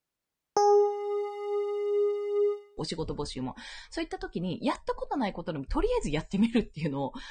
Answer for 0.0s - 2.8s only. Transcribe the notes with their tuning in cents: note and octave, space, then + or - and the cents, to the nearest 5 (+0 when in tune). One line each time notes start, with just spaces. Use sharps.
G#4 -20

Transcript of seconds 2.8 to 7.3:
お仕事募集も。そういった時に、やったことないことでもとりあえずやってみるっていうのを